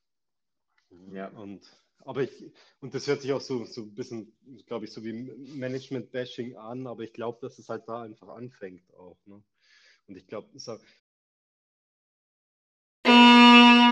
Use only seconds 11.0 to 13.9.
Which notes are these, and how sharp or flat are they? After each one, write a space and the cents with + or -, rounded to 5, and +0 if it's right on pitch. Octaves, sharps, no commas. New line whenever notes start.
B3 -45